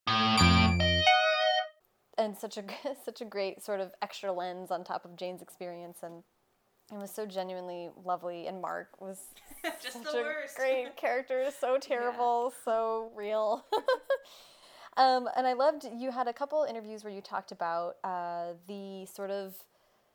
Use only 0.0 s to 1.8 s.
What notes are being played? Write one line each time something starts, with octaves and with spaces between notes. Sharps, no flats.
A2
F2 A2 D7
D#5
F#5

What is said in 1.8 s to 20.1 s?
and such a such a great sort of extra lens on top of Jane's experience and It was so genuinely lovely, and Mark was Just such the a worst. great character, so terrible, so real. um, and I loved you had a couple interviews where you talked about uh, the sort of